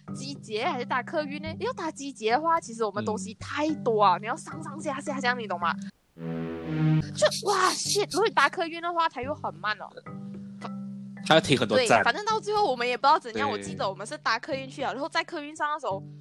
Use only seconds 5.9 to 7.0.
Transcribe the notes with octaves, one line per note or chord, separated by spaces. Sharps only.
E2
D#3